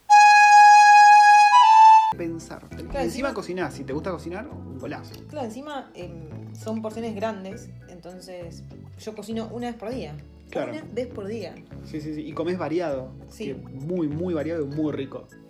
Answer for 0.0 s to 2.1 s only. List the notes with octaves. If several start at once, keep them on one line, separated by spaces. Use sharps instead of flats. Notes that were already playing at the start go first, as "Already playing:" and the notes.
G#5
B5
A5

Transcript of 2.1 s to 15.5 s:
pensar. Tenés- Claro, encima encima- cocinás, si te gusta cocinar, un golazo. Claro, encima em, son porciones grandes, entonces yo cocino una vez por día. Claro. Una vez por día. Sí, sí, sí. Y comés variado. Sí. que muy, muy variado y muy rico.